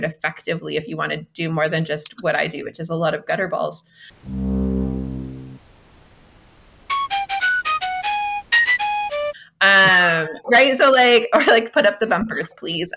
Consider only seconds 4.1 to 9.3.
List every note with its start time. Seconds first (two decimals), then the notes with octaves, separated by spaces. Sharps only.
4.25 C2
6.90 C#6
7.11 G5
7.30 G5
7.41 F#6
7.65 D#6
7.82 F#5
8.04 G#5
8.52 A#6
8.67 B6
8.80 G#5
9.11 D5